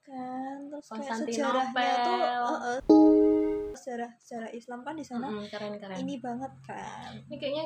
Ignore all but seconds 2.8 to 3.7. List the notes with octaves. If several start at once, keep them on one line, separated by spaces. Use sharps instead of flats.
D#4 G#4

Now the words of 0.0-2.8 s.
kan terus kayak sejarahnya tuh oh, oh,